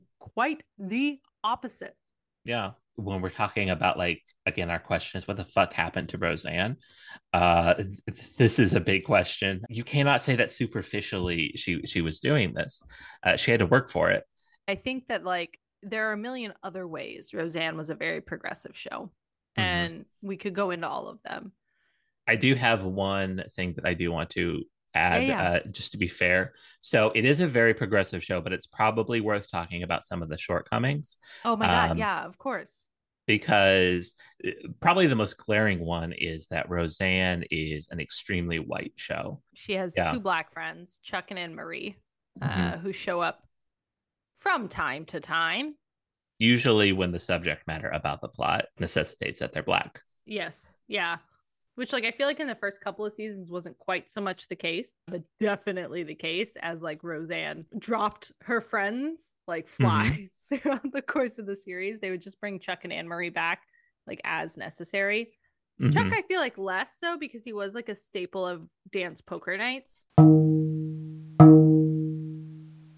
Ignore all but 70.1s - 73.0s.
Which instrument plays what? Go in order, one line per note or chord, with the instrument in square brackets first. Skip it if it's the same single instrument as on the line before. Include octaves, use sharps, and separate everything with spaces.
[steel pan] D#3
D#3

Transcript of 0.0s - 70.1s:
Quite the opposite. Yeah. When we're talking about like again, our question is what the fuck happened to Roseanne? Uh th- this is a big question. You cannot say that superficially she she was doing this. Uh, she had to work for it. I think that like there are a million other ways Roseanne was a very progressive show, Mhm. and we could go into all of them. I do have one thing that I do want to add, Yeah, yeah. Uh, just to be fair. So it is a very progressive show, but it's probably worth talking about some of the shortcomings. Oh my god, Um, yeah, of course. because uh, probably the most glaring one is that Roseanne is an extremely white show. She has yeah. two black friends, Chuck and Anne Marie, uh, Mhm. who show up from time to time. Usually, when the subject matter about the plot necessitates that they're black. Yes, yeah. Which, like, I feel like in the first couple of seasons wasn't quite so much the case, but definitely the case as like Roseanne dropped her friends like flies throughout the course of the series. They would just bring Chuck and Anne Marie back like as necessary. Chuck, Mhm. I feel like less so because he was like a staple of Dan's poker nights.